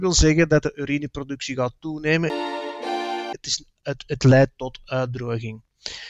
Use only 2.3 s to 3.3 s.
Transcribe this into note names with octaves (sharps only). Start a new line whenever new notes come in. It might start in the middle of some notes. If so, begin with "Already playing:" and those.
Already playing: D4 F4 A4 A#5
A#3 D4 F4 G5